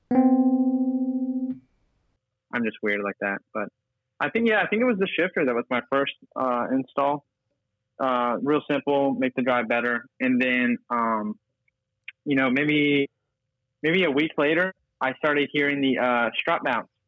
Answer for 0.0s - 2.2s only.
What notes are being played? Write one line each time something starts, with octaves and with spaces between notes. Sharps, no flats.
B3 C4